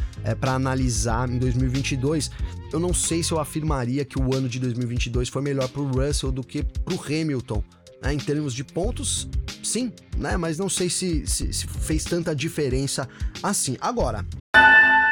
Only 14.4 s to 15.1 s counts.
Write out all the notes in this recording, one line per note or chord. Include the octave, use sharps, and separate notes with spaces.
A5 F#6 A6